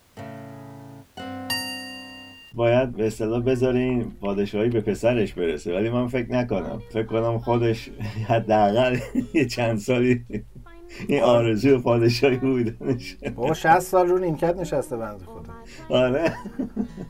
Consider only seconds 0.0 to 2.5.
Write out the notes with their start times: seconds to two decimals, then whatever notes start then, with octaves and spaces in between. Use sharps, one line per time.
0.17 A2 C#3
1.17 G2 C4 F#5
1.50 A#5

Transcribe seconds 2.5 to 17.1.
باید به اصطلاح بذاره این پادشاهی به پسرش برسه. ولی من فکر نکنم. فکر کنم خودش حداقل یه چند سالی این آرزو پادشاهی بودنش بابا 60 سال رو نیمکت نشسته بنده خدا. آره